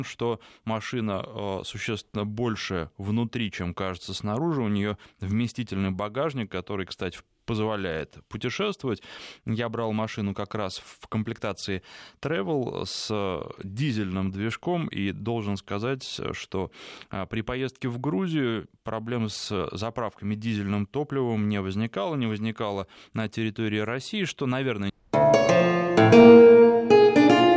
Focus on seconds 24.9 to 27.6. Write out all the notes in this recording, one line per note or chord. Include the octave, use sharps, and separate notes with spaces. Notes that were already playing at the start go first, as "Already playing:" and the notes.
D2
C#5
F3
A2
A#3
G#4
D4
F4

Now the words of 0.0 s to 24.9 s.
что машина э, существенно больше внутри, чем кажется снаружи. У нее вместительный багажник, который, кстати, позволяет путешествовать. Я брал машину как раз в комплектации Travel с дизельным движком и должен сказать, что а, при поездке в Грузию проблем с заправками дизельным топливом не возникало, не возникало на территории России, что, наверное,